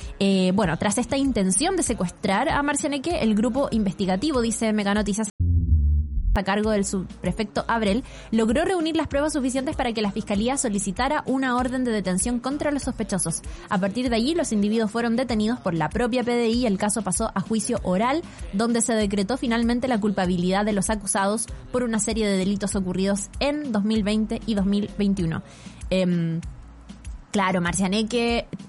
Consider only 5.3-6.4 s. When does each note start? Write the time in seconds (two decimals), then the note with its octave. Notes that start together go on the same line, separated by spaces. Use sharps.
5.40 F2
5.56 E2
5.68 D2
6.16 F1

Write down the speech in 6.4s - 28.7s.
a cargo del subprefecto Abrel, logró reunir las pruebas suficientes para que la fiscalía solicitara una orden de detención contra los sospechosos. A partir de allí, los individuos fueron detenidos por la propia PDI el caso pasó a juicio oral, donde se decretó finalmente la culpabilidad de los acusados por una serie de delitos ocurridos en 2020 y 2021. Eh, Claro, Marcianeque,